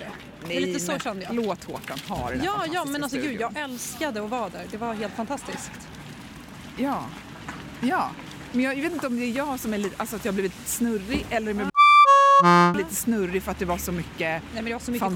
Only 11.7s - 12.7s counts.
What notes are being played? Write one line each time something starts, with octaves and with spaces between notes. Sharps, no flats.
D6
C#5
F3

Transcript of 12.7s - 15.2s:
blev lite snurrig för att det var så mycket Nej men det var så mycket